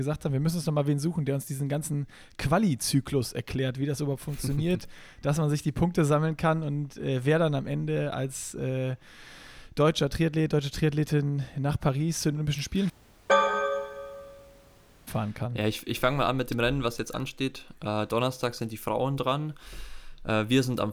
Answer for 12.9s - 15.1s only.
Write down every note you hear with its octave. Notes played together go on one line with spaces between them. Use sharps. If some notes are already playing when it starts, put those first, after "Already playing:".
G#4 C#5 A5 D6 D#6